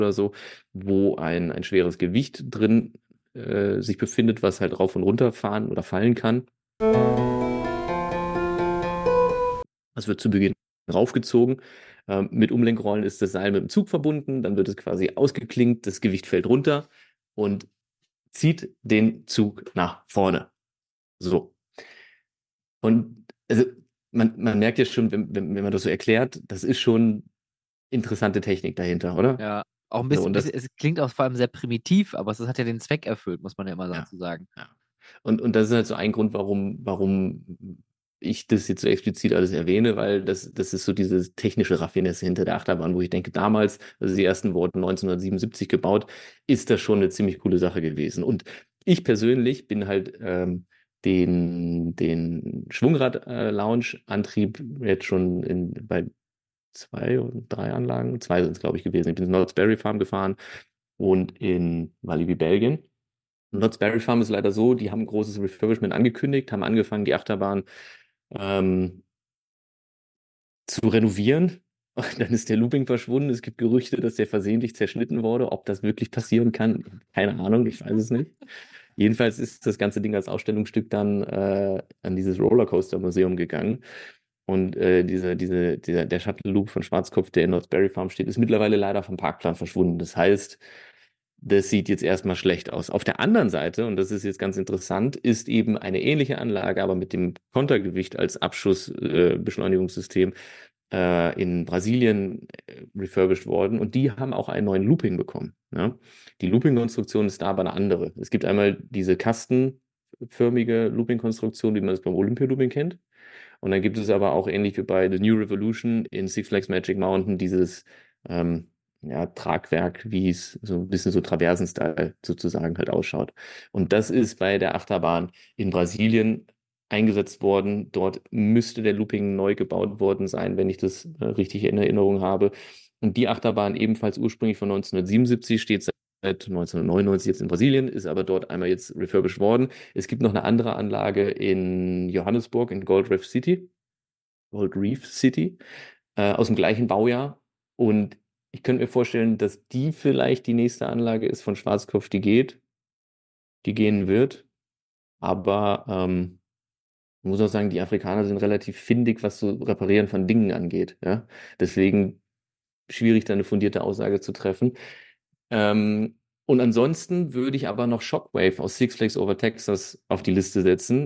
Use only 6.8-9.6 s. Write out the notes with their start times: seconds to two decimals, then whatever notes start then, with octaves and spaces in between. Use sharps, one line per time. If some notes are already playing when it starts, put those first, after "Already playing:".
Already playing: A3
6.93 B2
7.17 B2
7.41 E4
7.64 F4
7.88 F3
8.11 F3
8.35 F4
8.58 F3
8.82 F3
9.06 B4
9.29 B4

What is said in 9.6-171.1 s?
Das wird zu Beginn raufgezogen. Ähm, mit Umlenkrollen ist das Seil mit dem Zug verbunden, dann wird es quasi ausgeklinkt, das Gewicht fällt runter und zieht den Zug nach vorne. So. Und also man, man merkt ja schon, wenn, wenn, man das so erklärt, das ist schon interessante Technik dahinter, oder? Ja, auch ein bisschen, so, das, es klingt auch vor allem sehr primitiv, aber es hat ja den Zweck erfüllt, muss man ja immer dazu ja, sagen. Ja. Und, und das ist halt so ein Grund, warum, warum ich das jetzt so explizit alles erwähne, weil das, das ist so diese technische Raffinesse hinter der Achterbahn, wo ich denke, damals, also die ersten wurden 1977 gebaut, ist das schon eine ziemlich coole Sache gewesen. Und ich persönlich bin halt ähm, den, den Schwungrad-Lounge-Antrieb äh, jetzt schon in, bei zwei und drei Anlagen, zwei sind es, glaube ich, gewesen. Ich bin in Knott's Berry Farm gefahren und in Walibi, Belgien. Knott's Berry Farm ist leider so, die haben ein großes Refurbishment angekündigt, haben angefangen, die Achterbahn ähm, zu renovieren. Dann ist der Looping verschwunden. Es gibt Gerüchte, dass der versehentlich zerschnitten wurde. Ob das wirklich passieren kann, keine Ahnung, ich weiß es nicht. Jedenfalls ist das ganze Ding als Ausstellungsstück dann äh, an dieses Rollercoaster-Museum gegangen. Und äh, diese, diese, dieser, der Shuttle Loop von Schwarzkopf, der in North Berry Farm steht, ist mittlerweile leider vom Parkplan verschwunden. Das heißt, das sieht jetzt erstmal schlecht aus. Auf der anderen Seite, und das ist jetzt ganz interessant, ist eben eine ähnliche Anlage, aber mit dem Kontergewicht als Abschussbeschleunigungssystem äh, äh, in Brasilien äh, refurbished worden und die haben auch einen neuen Looping bekommen. Ja? Die Looping-Konstruktion ist da aber eine andere. Es gibt einmal diese kastenförmige Looping-Konstruktion, wie man es beim Olympia-Looping kennt. Und dann gibt es aber auch ähnlich wie bei The New Revolution in Six Flags Magic Mountain dieses ähm, ja, Tragwerk, wie es so ein bisschen so Traversen-Style sozusagen halt ausschaut. Und das ist bei der Achterbahn in Brasilien eingesetzt worden. Dort müsste der Looping neu gebaut worden sein, wenn ich das äh, richtig in Erinnerung habe. Und die Achterbahn ebenfalls ursprünglich von 1977 steht seit 1999 jetzt in Brasilien, ist aber dort einmal jetzt refurbished worden. Es gibt noch eine andere Anlage in Johannesburg, in Gold Reef City, Gold Reef City, äh, aus dem gleichen Baujahr. Und ich könnte mir vorstellen, dass die vielleicht die nächste Anlage ist von Schwarzkopf, die geht, die gehen wird. Aber ähm, muss auch sagen, die Afrikaner sind relativ findig, was so Reparieren von Dingen angeht. Ja? Deswegen schwierig, da eine fundierte Aussage zu treffen. Ähm, und ansonsten würde ich aber noch Shockwave aus Six Flags Over Texas auf die Liste setzen.